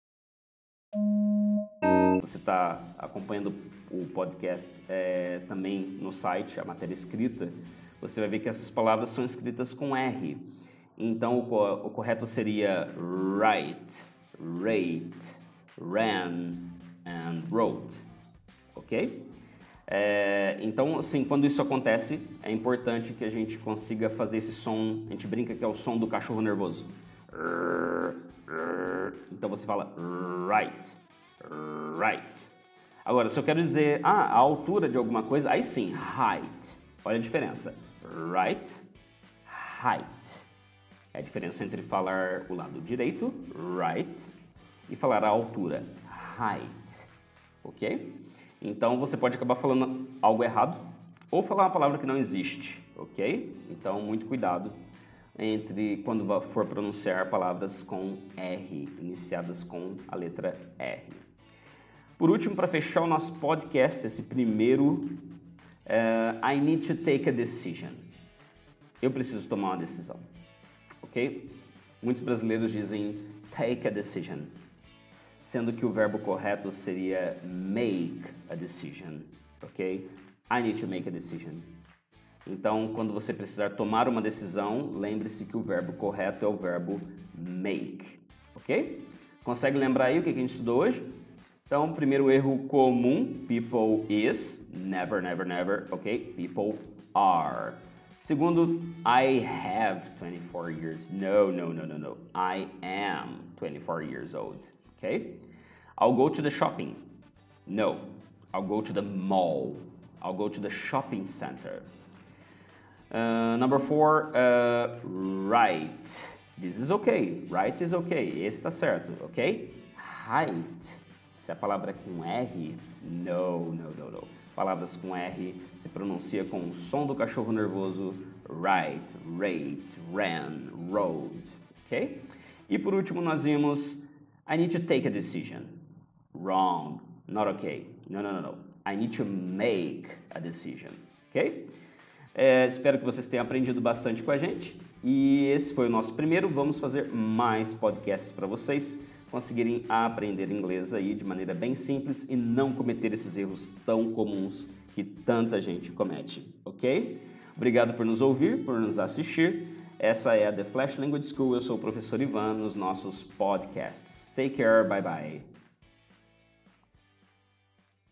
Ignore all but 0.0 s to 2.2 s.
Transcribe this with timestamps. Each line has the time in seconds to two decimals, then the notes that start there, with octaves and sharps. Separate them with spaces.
0.94 G#3
1.83 F#2 D#4 A5